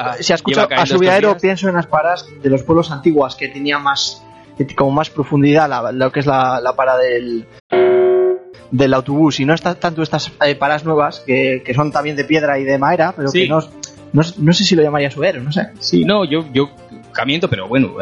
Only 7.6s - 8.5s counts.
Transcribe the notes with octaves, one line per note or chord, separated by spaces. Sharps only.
F#4 C5 D#5 F5